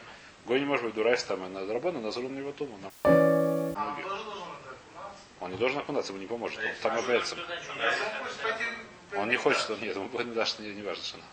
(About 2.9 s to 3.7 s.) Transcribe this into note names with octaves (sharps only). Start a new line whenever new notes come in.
E3 C#4 D5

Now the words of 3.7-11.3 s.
он многих. Он не должен окунаться, ему не поможет. Он там А что значит, он не хочет, он нет, ему Бет Мигдаш не, не важно совершенно.